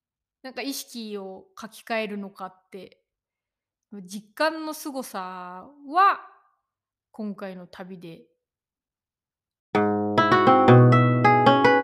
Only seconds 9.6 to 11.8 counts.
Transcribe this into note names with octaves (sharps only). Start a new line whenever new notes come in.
G#2
E4
F#4
C4
B2
E5
G#4
C#4
B4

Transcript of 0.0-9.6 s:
なんか意識を書き換えるのかって実感の凄さは今回の旅で